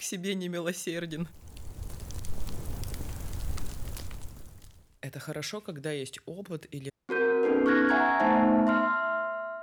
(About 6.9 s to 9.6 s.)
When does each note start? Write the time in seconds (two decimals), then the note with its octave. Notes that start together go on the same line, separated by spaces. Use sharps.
7.09 C4 F#4 A#4 G6
7.43 B3 C#4 D#4 A4 B4
7.66 C#6 F6 F#6 G#6 A#6
7.89 E5 F#5 G#5 A#5 C#6 G#6
8.20 A3 B3 D#4 C5 E5 A5
8.67 E5 C6 F6